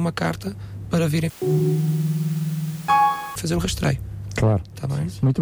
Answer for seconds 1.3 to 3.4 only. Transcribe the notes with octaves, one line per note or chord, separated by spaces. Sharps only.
D3 D#3 F#4
D#3 F3
G#5 C#6